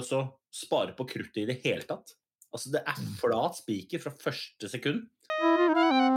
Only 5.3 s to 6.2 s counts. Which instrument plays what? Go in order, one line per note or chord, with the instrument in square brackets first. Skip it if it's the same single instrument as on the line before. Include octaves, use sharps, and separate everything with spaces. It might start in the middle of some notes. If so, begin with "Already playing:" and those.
Already playing: [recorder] D#5
[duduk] E4
F4
D#4
[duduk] E4 [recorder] F5
[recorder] F#5
[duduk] C4 [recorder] G5
[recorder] F#5